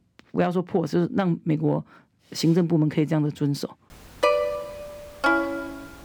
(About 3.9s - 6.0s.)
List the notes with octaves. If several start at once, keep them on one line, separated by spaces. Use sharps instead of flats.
B4 D5
C#4 E4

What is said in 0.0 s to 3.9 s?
不要说破，就是让美国行政部门可以这样的遵守。